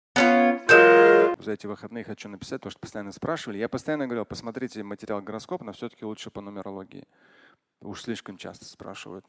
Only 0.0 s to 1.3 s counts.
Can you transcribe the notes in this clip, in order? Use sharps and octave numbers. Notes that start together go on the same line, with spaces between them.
B3 C#4 F4
E3 F#3 G#3 F4 A#4 G6 E7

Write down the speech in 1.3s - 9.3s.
За эти выходные хочу написать, потому что постоянно спрашивали. Я постоянно говорил, посмотрите материал гороскоп, но все-таки лучше по нумерологии. Уж слишком часто спрашивают.